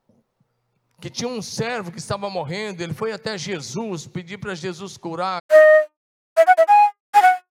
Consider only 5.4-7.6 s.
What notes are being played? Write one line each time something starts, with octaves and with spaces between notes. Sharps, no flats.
D#5
E5
F#5
E5
G#5
G#5
F#5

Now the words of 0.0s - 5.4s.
que tinha um servo que estava morrendo, ele foi até Jesus, pedir para Jesus curar